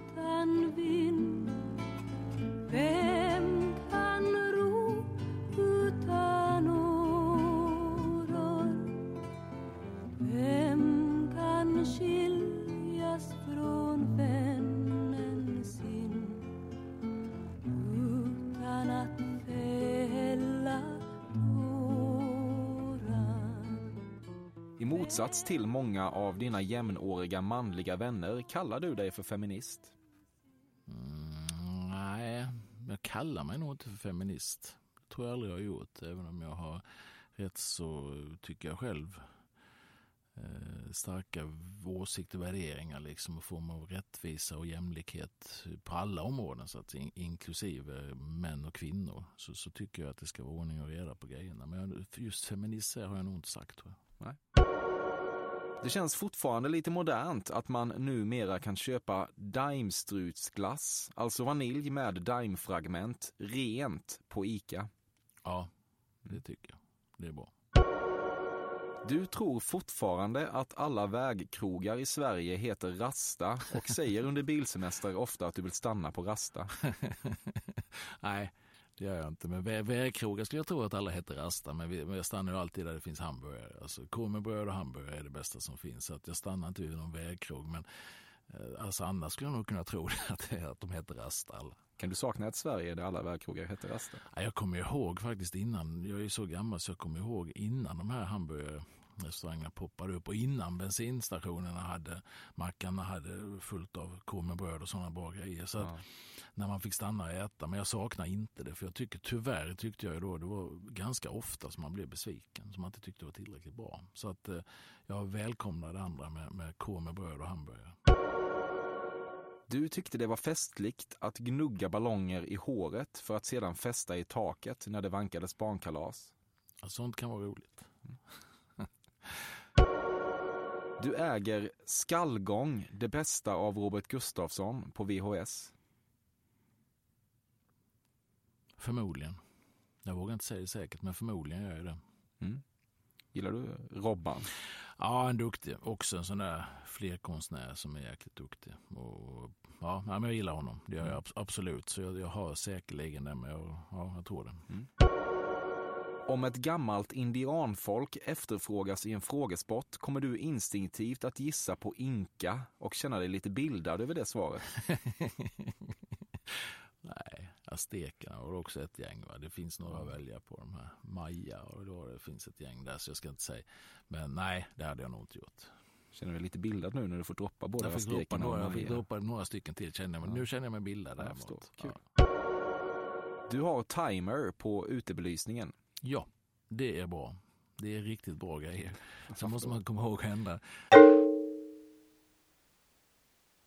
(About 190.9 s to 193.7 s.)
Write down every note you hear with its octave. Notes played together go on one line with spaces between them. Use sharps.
D#4 A4 A#4 C#5 G5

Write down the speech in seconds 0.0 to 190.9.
vind? Vem motsats till många av dina jämnåriga manliga vänner kallar du dig för feminist. Mm, nej, jag kallar mig nog inte för feminist. Det tror jag aldrig jag har gjort, även om jag har rätt så, tycker jag själv, eh, starka åsikter och värderingar liksom och form av rättvisa och jämlikhet på alla områden, så att inklusive män och kvinnor, så, så tycker jag att det ska vara ordning och reda på grejerna. Men just feminister har jag nog inte sagt tror jag. Nej. Det känns fortfarande lite modernt att man numera kan köpa Daimstrutsglass, alltså vanilj med daimfragment, rent på ICA. Ja, det tycker jag. Det är bra. Du tror fortfarande att alla vägkrogar i Sverige heter Rasta och säger under bilsemester ofta att du vill stanna på Rasta. Nej, det gör jag inte. Men vägkrogar skulle jag tro att alla heter Rasta. Men, vi, men jag stannar ju alltid där det finns hamburgare. Alltså korvbröd och hamburgare är det bästa som finns. Så att jag stannar inte vid någon vägkrog. Men eh, alltså annars skulle jag nog kunna tro att, att de heter Rasta alla. Kan du sakna ett Sverige där alla vägkrogar heter Rasta? Jag kommer ihåg faktiskt innan, jag är så gammal så jag kommer ihåg innan de här hamburgare restaurangerna poppade upp och innan bensinstationerna hade mackarna hade fullt av korv med bröd och sådana bra grejer. Så ja. när man fick stanna och äta, men jag saknar inte det för jag tycker tyvärr tyckte jag då det var ganska ofta som man blev besviken, som man inte tyckte var tillräckligt bra. Så att eh, jag välkomnar det andra med, med korv med bröd och hamburgare. Du tyckte det var festligt att gnugga ballonger i håret för att sedan fästa i taket när det vankades barnkalas. Sånt kan vara roligt. Du äger Skallgång, det bästa av Robert Gustafsson på VHS. Förmodligen. Jag vågar inte säga det säkert, men förmodligen gör jag det. Mm. Gillar du Robban? Ja, en duktig. Också en sån där flerkonstnär som är jäkligt duktig. Och, ja, men jag gillar honom. Det gör jag absolut. Så jag, jag har säkerligen det, men jag, ja, jag tror det. Mm. Om ett gammalt indianfolk efterfrågas i en frågesport kommer du instinktivt att gissa på inka och känna dig lite bildad över det svaret. Nej, aztekerna var också ett gäng. Va? Det finns några att välja på. De här Maya och då det finns ett gäng där så jag ska inte säga. Men nej, det hade jag nog inte gjort. Känner du dig lite bildad nu när du får droppa både jag fick droppa några, jag fick droppa några stycken till. Känner jag, men Nu känner jag mig bildad Ja, däremot. Kul. Ja. Du har timer på utebelysningen. Ja, det är bra. Det är riktigt bra grejer. Sen måste man komma ihåg att hända.